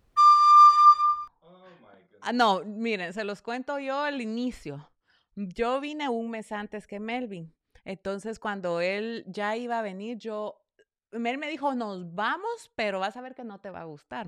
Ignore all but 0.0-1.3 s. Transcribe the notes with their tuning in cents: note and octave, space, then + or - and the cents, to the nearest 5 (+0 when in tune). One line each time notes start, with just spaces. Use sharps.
D6 +25